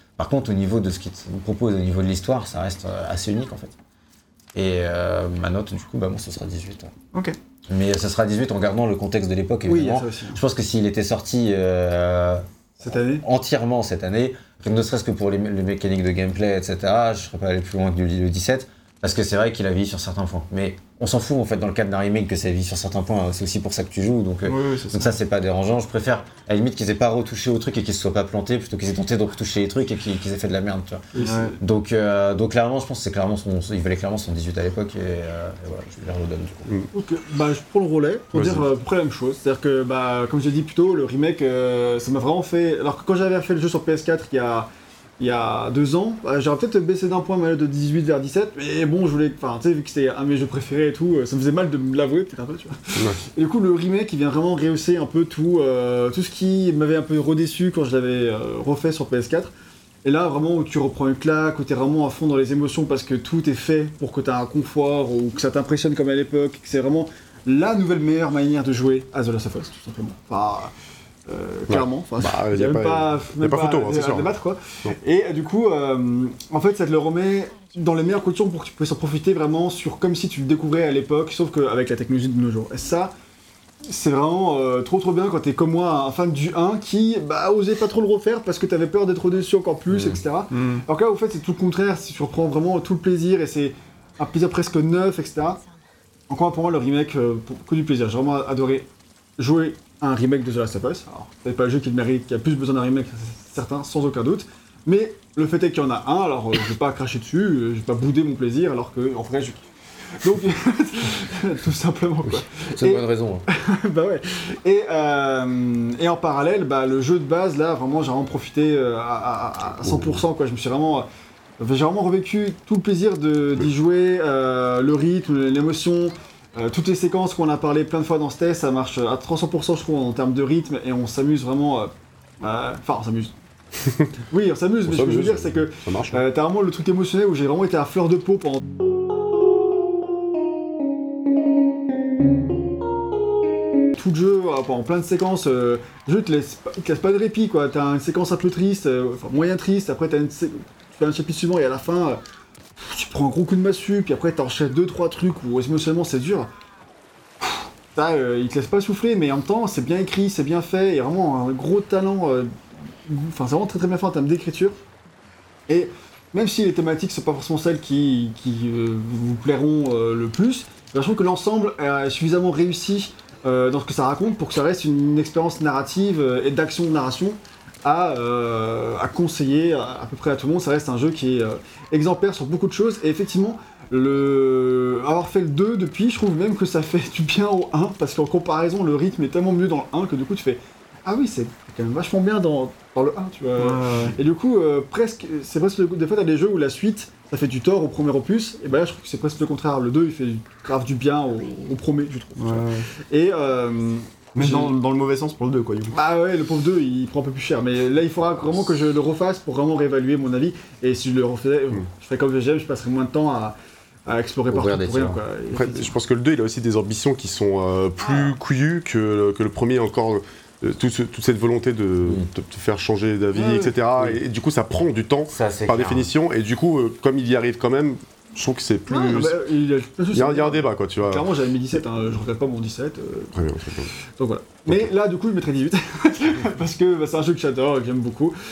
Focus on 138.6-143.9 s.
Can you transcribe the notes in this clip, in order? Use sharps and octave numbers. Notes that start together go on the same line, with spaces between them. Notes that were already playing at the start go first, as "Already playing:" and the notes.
Already playing: F#2 C#3
F#4
G#4
F4
F#4
F4
F4
D#4
C#4
C#4
D#4
C#4
C#4
C4
D#2 C#3 C#4
F4
A#4
G#4
D#4
C#4